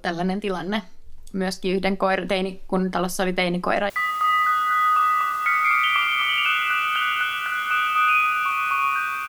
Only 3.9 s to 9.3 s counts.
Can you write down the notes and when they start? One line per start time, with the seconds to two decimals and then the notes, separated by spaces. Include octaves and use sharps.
3.96 D#6 B6
4.21 D#6
4.46 F#6
4.71 F#6
4.96 D6
5.21 D6
5.46 F6 B6 C#7
5.65 C7 D7
5.70 D6
5.83 F7 G7
5.96 D6
6.02 F7 G7
6.20 D#6 G7
6.29 F#7
6.38 F7
6.45 F#6 E7 F#7
6.70 F#6
6.95 F#6 F7 G7
7.21 F#6
7.46 F#6
7.70 D#6 D7 E7
7.96 D#6
8.08 D#7 F7
8.21 D#6
8.45 C#6
8.71 C#6
8.96 G6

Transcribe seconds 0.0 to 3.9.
tällainen tilanne myöskin yhden koira, teini, kun talossa oli teinikoira